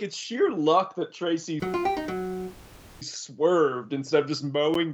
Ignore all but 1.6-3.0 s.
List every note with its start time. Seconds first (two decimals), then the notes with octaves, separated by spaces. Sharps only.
1.62 F#3
1.74 F4
1.85 G4
1.97 D#4
2.08 F#3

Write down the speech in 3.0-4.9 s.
swerved instead of just mowing